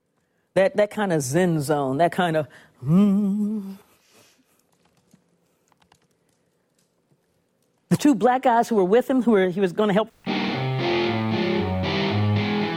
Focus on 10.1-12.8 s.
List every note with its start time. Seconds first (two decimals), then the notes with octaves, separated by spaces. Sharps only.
10.27 G3 A#3 D#4 F#4
10.52 C3
10.79 F3 A3 C4 F4
11.05 A2
11.31 F3 G#3
11.58 F#2
11.83 D#3 G3 C4 E4
12.09 G#2
12.36 E3 G#3
12.61 E3